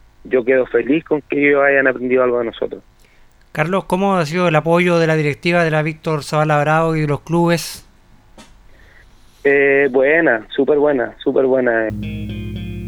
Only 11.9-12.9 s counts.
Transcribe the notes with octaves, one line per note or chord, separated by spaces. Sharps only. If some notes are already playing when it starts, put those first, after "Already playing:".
Already playing: A#1 G#2
D#3
F3
F3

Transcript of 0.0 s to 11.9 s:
yo quedo feliz con que ellos hayan aprendido algo de nosotros. Carlos, ¿cómo ha sido el apoyo de la directiva de la Víctor Zavala Bravo y de los clubes? Eh, buena, súper buena, súper buena.